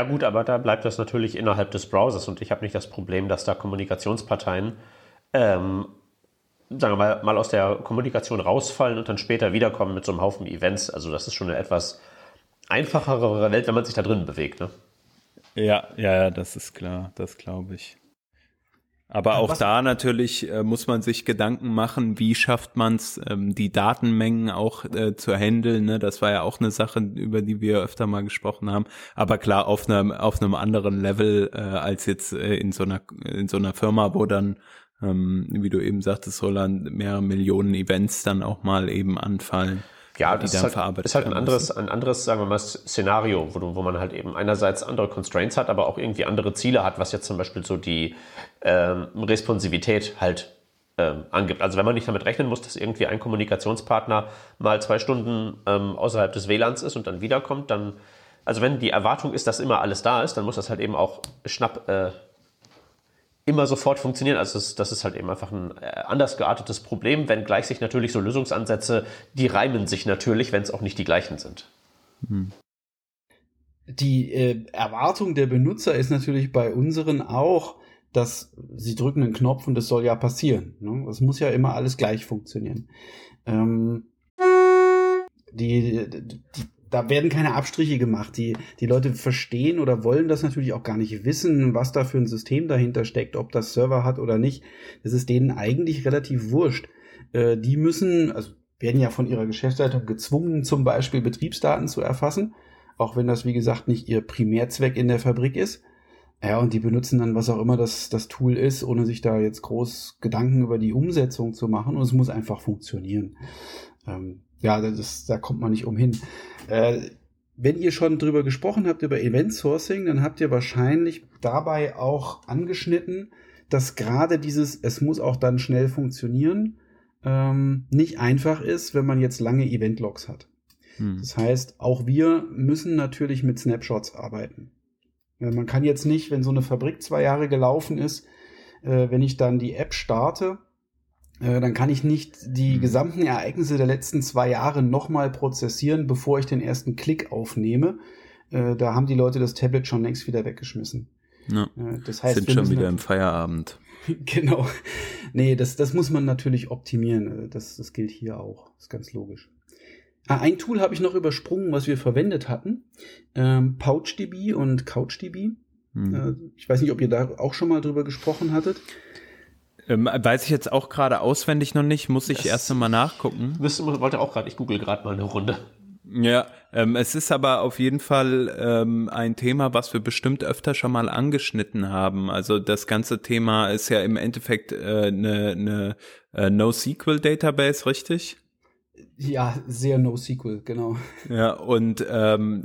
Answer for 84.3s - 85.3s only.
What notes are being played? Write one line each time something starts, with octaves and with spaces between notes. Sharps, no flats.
F#4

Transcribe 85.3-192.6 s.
die, die, da werden keine Abstriche gemacht. Die, die Leute verstehen oder wollen das natürlich auch gar nicht wissen, was da für ein System dahinter steckt, ob das Server hat oder nicht. Das ist denen eigentlich relativ wurscht. Äh, die müssen, also werden ja von ihrer Geschäftsleitung gezwungen, zum Beispiel Betriebsdaten zu erfassen, auch wenn das, wie gesagt, nicht ihr Primärzweck in der Fabrik ist. Ja, und die benutzen dann, was auch immer das, das Tool ist, ohne sich da jetzt groß Gedanken über die Umsetzung zu machen. Und es muss einfach funktionieren. Ähm, ja, das, da kommt man nicht umhin. Äh, wenn ihr schon drüber gesprochen habt, über Event Sourcing, dann habt ihr wahrscheinlich dabei auch angeschnitten, dass gerade dieses, es muss auch dann schnell funktionieren, ähm, nicht einfach ist, wenn man jetzt lange Event-Logs hat. Hm. Das heißt, auch wir müssen natürlich mit Snapshots arbeiten. Man kann jetzt nicht, wenn so eine Fabrik zwei Jahre gelaufen ist, äh, wenn ich dann die App starte, dann kann ich nicht die mhm. gesamten Ereignisse der letzten zwei Jahre nochmal prozessieren, bevor ich den ersten Klick aufnehme. Äh, da haben die Leute das Tablet schon längst wieder weggeschmissen. Ja. Äh, das heißt, sind schon wieder im Feierabend. genau. Nee, das, das muss man natürlich optimieren. Das, das gilt hier auch. Das ist ganz logisch. Ah, ein Tool habe ich noch übersprungen, was wir verwendet hatten. Ähm, PouchDB und CouchDB. Hm. ich weiß nicht, ob ihr da auch schon mal drüber gesprochen hattet. Ähm, weiß ich jetzt auch gerade auswendig noch nicht, muss ich das erst einmal nachgucken. Müsste, wollte auch gerade, ich google gerade mal eine Runde. Ja, ähm, es ist aber auf jeden Fall ähm, ein Thema, was wir bestimmt öfter schon mal angeschnitten haben. Also das ganze Thema ist ja im Endeffekt eine äh, ne, ne, äh, NoSQL-Database, richtig? Ja, sehr NoSQL, genau. Ja, und ähm,